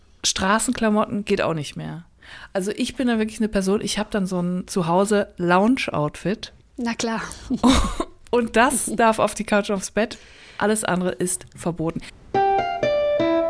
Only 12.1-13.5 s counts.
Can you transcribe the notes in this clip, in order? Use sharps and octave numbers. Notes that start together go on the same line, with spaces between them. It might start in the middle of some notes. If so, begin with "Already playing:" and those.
G4
F5
D5
E4